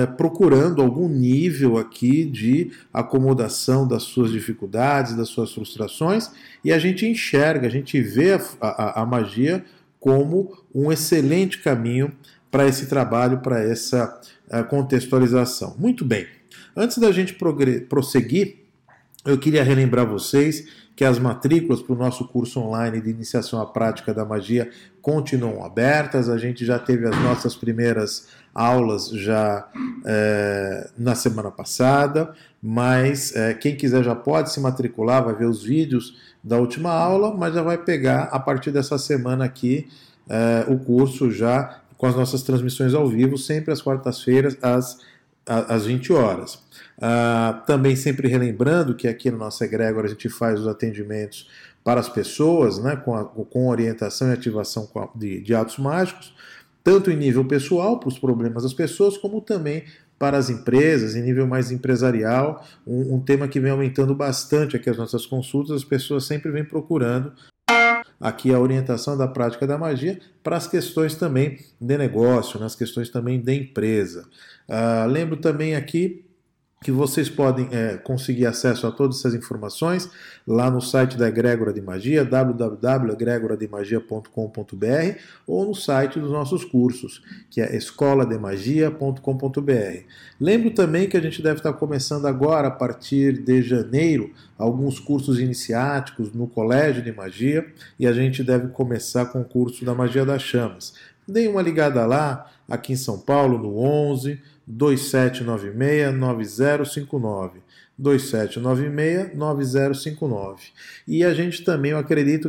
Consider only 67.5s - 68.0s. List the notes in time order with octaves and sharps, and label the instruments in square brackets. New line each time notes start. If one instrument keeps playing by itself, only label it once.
[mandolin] A#3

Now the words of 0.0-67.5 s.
procurando algum nível aqui de acomodação das suas dificuldades, das suas frustrações, e a gente enxerga, a gente vê a, a, a magia como um excelente caminho para esse trabalho, para essa uh, contextualização. Muito bem. Antes da gente prosseguir, eu queria relembrar vocês que as matrículas para o nosso curso online de iniciação à prática da magia continuam abertas. A gente já teve as nossas primeiras aulas já é, na semana passada, mas é, quem quiser já pode se matricular, vai ver os vídeos da última aula, mas já vai pegar a partir dessa semana aqui é, o curso já com as nossas transmissões ao vivo, sempre às quartas-feiras, às, às 20 horas. Uh, também sempre relembrando que aqui no nosso egrégor a gente faz os atendimentos para as pessoas, né, com, a, com orientação e ativação de, de atos mágicos, tanto em nível pessoal, para os problemas das pessoas, como também para as empresas, em nível mais empresarial, um, um, tema que vem aumentando bastante aqui as nossas consultas, as pessoas sempre vêm procurando